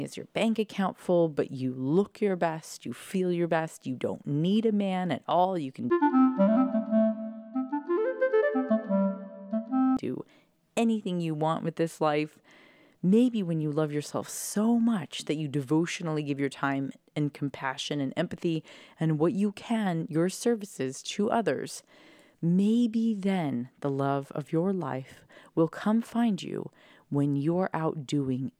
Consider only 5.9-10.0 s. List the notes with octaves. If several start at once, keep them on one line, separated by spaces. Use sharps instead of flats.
F4
D4
C4
G3
A3
C4
A3
A3
C4
D4
F4
A4
C5
C5
A4
D5
C4
A3
G3
A3
C4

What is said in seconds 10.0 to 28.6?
do anything you want with this life. Maybe when you love yourself so much that you devotionally give your time and compassion and empathy and what you can, your services to others, maybe then the love of your life will come find you when you're out doing